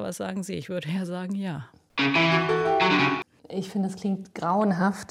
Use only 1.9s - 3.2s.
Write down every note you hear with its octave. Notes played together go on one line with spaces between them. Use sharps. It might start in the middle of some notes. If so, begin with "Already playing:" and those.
C#3
E3 E4
F#4
F#4 A4
E4 G4
F#3 F#4
D3
C#3 F#4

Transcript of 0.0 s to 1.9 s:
Was sagen Sie? Ich würde ja sagen, ja.